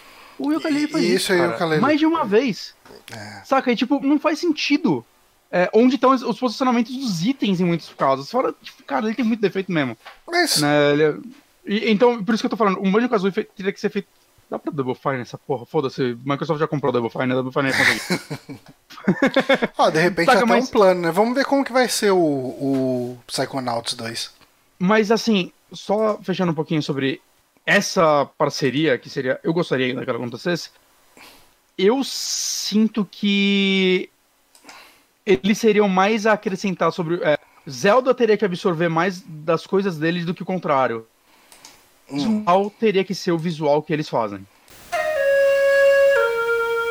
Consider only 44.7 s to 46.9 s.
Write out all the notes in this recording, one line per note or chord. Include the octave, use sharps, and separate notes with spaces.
F5
D#5
D#5
C#5
A#4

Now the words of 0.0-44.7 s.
O Yooka-Laylee faz isso, isso mais de uma vez. É. Saca? E tipo, não faz sentido. É, onde estão os, os posicionamentos dos itens em muitos casos. Fora, tipo, cara, ele tem muito defeito mesmo. Mas, Né? Ele é- e- então, por isso que eu tô falando, o Banjo Kazooie teria que ser feito. Dá pra Double Fine essa porra? Foda-se, Microsoft já comprou Double Fine, a Double Fine é conseguir. ó, de repente Saca, até mas- um plano, né? Vamos ver como que vai ser o, o Psychonauts 2. Mas assim, só fechando um pouquinho sobre essa parceria, que seria. Eu gostaria ainda que ela acontecesse. Eu sinto que eles seriam mais a acrescentar sobre. é, Zelda teria que absorver mais das coisas deles do que o contrário. Visual teria que ser o visual que eles fazem.